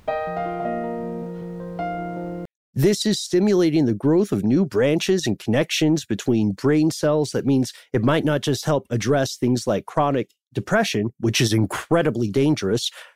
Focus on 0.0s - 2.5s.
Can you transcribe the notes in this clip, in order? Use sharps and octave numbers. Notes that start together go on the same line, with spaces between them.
A#4 D#5 G5
F3
F5
F4
F5
A#3 D#5
A#4
F3
F3
F3
C5
D#4 F5
F3
F3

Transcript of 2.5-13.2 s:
This is stimulating the growth of new branches and connections between brain cells. That means it might not just help address things like chronic depression, which is incredibly dangerous,